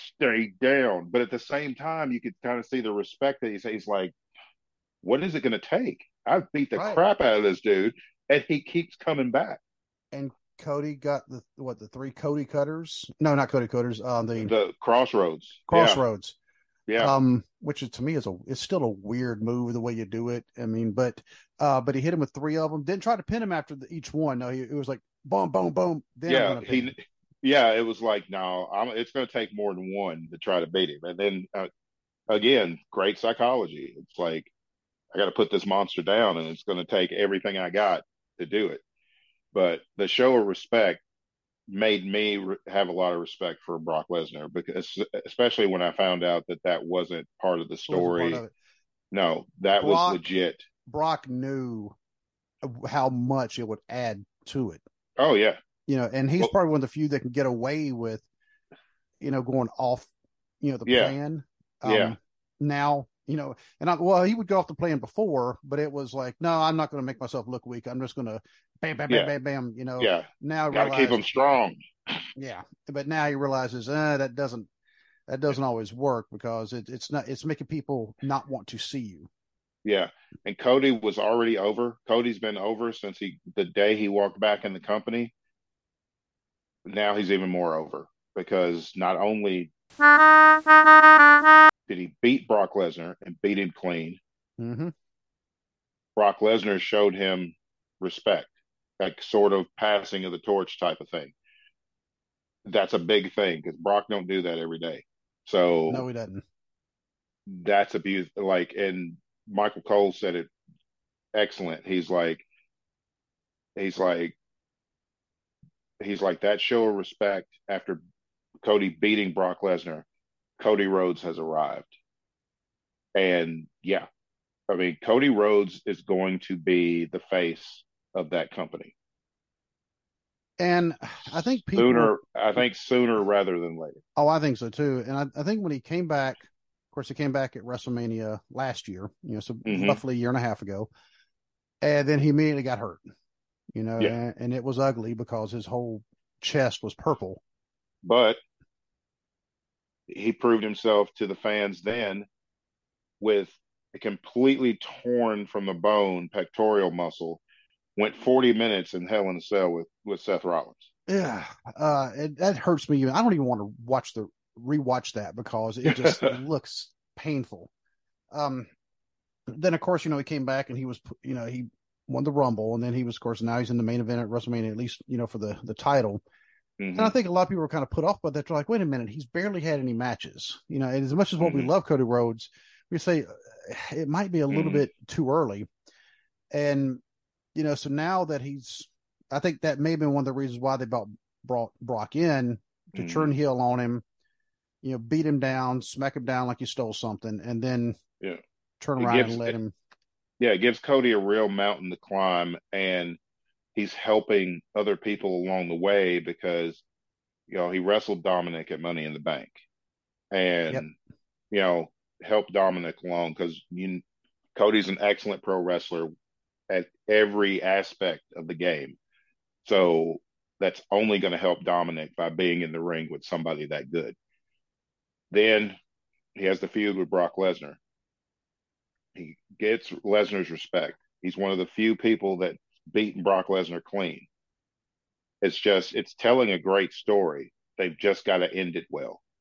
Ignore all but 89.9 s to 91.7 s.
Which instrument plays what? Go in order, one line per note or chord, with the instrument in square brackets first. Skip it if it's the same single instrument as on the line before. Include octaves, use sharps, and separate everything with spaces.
[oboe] D4
D#4
D#4
D#4
D#4
D4
D#4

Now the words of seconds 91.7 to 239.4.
did he beat Brock Lesnar and beat him clean, Mm-hmm. Brock Lesnar showed him respect, like sort of passing of the torch type of thing. That's a big thing because Brock don't do that every day. So No, he doesn't. that's abuse like and Michael Cole said it excellent. He's like he's like he's like that show of respect after Cody beating Brock Lesnar, Cody Rhodes has arrived. And yeah, I mean Cody Rhodes is going to be the face of that company. And I think people. sooner I think sooner rather than later. Oh, I think so too. And I, I think when he came back, of course, he came back at WrestleMania last year. You know, so Mhm. roughly a year and a half ago, and then he immediately got hurt. you know, Yeah. and, and it was ugly because his whole chest was purple. But he proved himself to the fans then with a completely torn from the bone pectoral muscle. Went 40 minutes in Hell in a Cell with, with Seth Rollins. Yeah, uh, it, that hurts me. I don't even want to watch the rewatch that because it just looks painful. Um, then of course, you know, he came back and he was, you know, he won the Rumble, and then he was, of course, now he's in the main event at WrestleMania, at least, you know, for the the title. Mhm. And I think a lot of people were kind of put off by that. They're like, wait a minute, he's barely had any matches. You know, and as much as what we Mhm. love Cody Rhodes, we say uh, it might be a little Mhm. bit too early. And, you know, so now that he's, I think that may have been one of the reasons why they brought, brought Brock in to Mhm. turn heel on him, you know, beat him down, smack him down like he stole something, and then Yeah. turn around gives- and let him. yeah, it gives Cody a real mountain to climb, and he's helping other people along the way because you know he wrestled Dominic at Money in the Bank, and Yep. you know helped Dominic along because you Cody's an excellent pro wrestler at every aspect of the game, so that's only going to help Dominic by being in the ring with somebody that good. Then he has the feud with Brock Lesnar he gets Lesnar's respect. He's one of the few people that beaten Brock Lesnar clean. It's just it's telling a great story. They've just got to end it well.